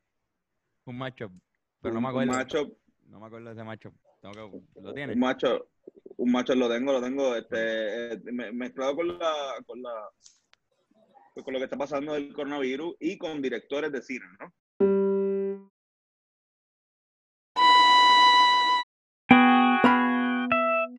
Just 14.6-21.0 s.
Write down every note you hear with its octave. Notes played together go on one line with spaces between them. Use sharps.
G3
B5
B3 F#4 G#4 G5
B3 F5 B5
E5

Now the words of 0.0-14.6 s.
Un macho. Pero no me acuerdo. Un macho No me acuerdo de ese macho. ¿Lo tienes? Un macho, un macho lo tengo, lo tengo este, eh, mezclado con la, con la con lo que está pasando del coronavirus y con directores de cine, ¿no?